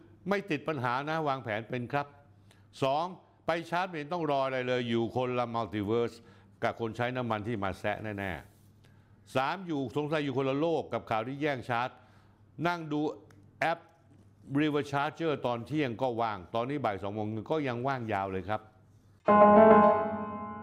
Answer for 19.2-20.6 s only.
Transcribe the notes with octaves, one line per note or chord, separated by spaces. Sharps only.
G#3
G#3
A3
G#3